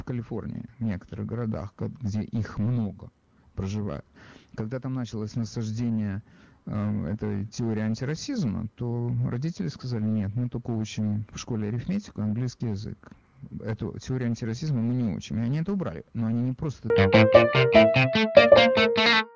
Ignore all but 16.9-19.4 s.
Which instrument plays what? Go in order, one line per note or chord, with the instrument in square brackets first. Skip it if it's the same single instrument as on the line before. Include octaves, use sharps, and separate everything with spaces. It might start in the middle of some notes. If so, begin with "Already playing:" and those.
Already playing: [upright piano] A#4
[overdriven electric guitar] G2
[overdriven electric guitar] A2 [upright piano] C5
[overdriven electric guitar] A#2 [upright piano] D5
[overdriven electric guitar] C3 [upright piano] A#4
[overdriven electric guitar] A2 [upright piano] E5
[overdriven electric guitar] C3
A3
[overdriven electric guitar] A#3 [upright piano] D5
[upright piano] D5
[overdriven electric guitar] A#3 [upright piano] C5
[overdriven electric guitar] A3 [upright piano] A#4
[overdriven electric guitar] A3
A#3
A3